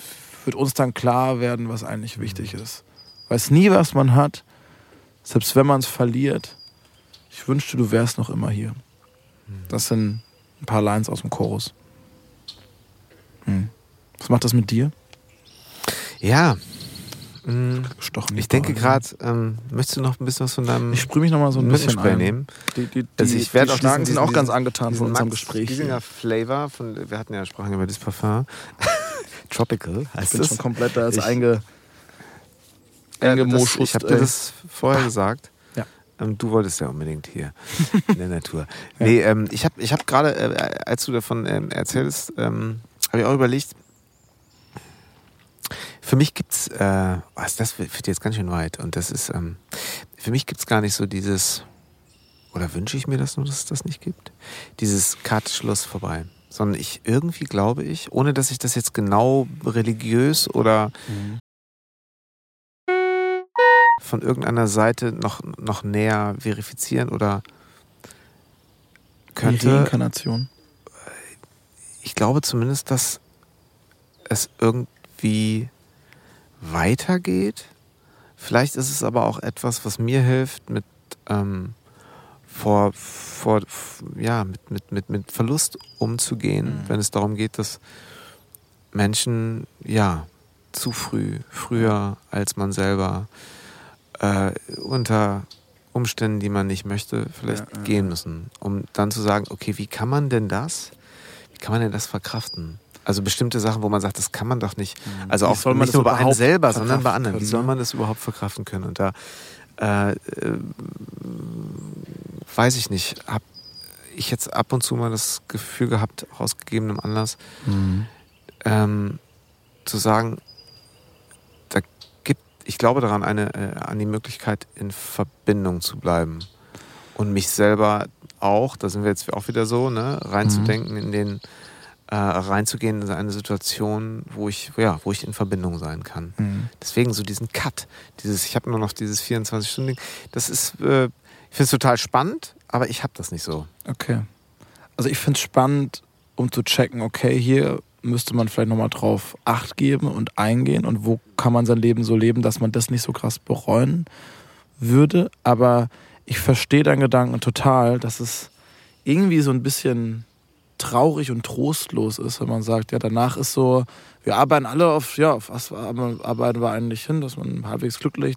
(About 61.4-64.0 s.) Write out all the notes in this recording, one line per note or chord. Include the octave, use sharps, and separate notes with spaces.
F#4
B4 A#5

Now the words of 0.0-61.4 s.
wird uns dann klar werden, was eigentlich wichtig ist. Weiß nie, was man hat, selbst wenn man es verliert. Ich wünschte, du wärst noch immer hier. Das sind ein paar Lines aus dem Chorus. Hm. Was macht das mit dir? Ja. Mm, Gestochen. Ich denke gerade, ähm, möchtest du noch ein bisschen was von deinem Ich sprühe mich noch mal so ein bisschen ein. nehmen? Die, die, die, Also ich werde die auch diesen- sind auch diesen- ganz angetan von unserem Max Gespräch. Giesinger Flavor von, wir hatten ja gesprochen über dieses Parfum. Tropical Ich heißt bin es. schon komplett da Ich- einge, das, eingemoschust. ich habe dir das vorher gesagt. Ja. Ähm, du wolltest ja unbedingt hier in der Natur. Nee, ähm, ich habe ich hab gerade, äh, als du davon ähm, erzählst, ähm, habe ich auch überlegt, für mich gibt's, äh, was das führt jetzt ganz schön weit. Und das ist, ähm, für mich gibt's gar nicht so dieses, oder wünsche ich mir das nur, dass es das nicht gibt? Dieses Cut, Schluss, vorbei. Sondern ich irgendwie glaube ich, ohne dass ich das jetzt genau religiös oder Mhm.